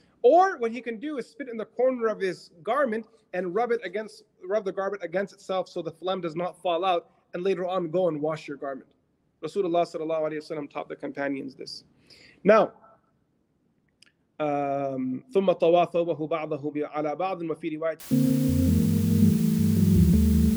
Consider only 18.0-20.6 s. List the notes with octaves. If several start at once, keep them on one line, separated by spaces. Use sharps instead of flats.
D3 A#3 C4
D3
F2
E3 G#3 A#3
G2
E3
E3 G3 A3
E3
G2
E3 F#3 G#3
D#2 F3 G3
D#2 G3 A3
E3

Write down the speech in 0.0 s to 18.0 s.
Or what he can do is spit in the corner of his garment and rub it against rub the garment against itself so the phlegm does not fall out and later on go and wash your garment. Rasulullah sallallahu taught the companions this. Now, um, ثم طوى ثوبه بعضه على بعض وفي رواية